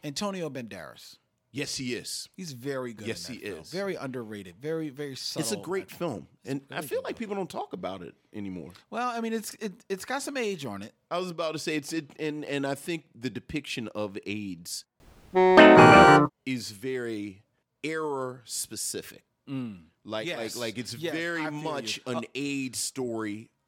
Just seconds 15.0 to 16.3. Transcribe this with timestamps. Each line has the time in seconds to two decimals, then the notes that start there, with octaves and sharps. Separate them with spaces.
15.36 F#3
15.57 A3 C4 D#4 F#5
15.77 A1 B2 G4 G#4 A#4 F#6
15.92 E2 F3 G3 D5
16.08 D3